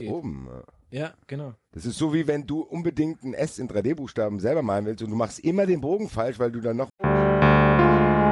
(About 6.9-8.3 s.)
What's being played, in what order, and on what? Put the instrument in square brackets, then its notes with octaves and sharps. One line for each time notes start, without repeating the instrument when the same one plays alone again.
[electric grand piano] D2 [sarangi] G3
[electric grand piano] D2
[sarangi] G#3 [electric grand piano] F4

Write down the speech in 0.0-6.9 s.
durchgeht. oben. Ja, genau. Das ist so wie wenn du unbedingt ein S in 3D-Buchstaben selber malen willst und du machst immer den Bogen falsch, weil du dann noch